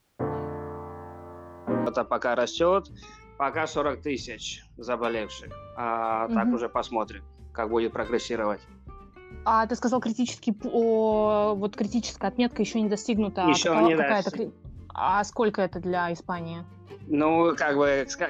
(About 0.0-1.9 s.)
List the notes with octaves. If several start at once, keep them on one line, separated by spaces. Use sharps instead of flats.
F2 D3 F3 A3
A#2 G3 C4 D#4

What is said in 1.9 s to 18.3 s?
это пока растет. Пока 40 тысяч заболевших. А, угу. Так уже посмотрим, как будет прогрессировать. А ты сказал критический, о, вот критическая отметка еще не достигнута. Еще а не достигнута. А сколько это для Испании? Ну, как бы,